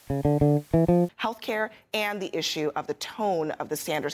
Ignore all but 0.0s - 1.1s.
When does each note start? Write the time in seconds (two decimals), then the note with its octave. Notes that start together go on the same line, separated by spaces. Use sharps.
0.10 C#3
0.25 D3
0.41 D3
0.74 E3
0.88 F3